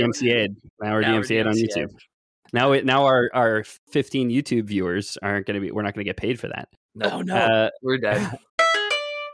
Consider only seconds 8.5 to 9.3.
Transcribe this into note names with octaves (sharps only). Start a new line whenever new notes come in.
E5
G#4
D5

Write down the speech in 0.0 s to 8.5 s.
DMCA'd. Now we're Now we're DMCA'd on YouTube. Now, it, now our, our 15 YouTube viewers aren't going to be. We're not going to get paid for that. Oh no. Uh, we're dead.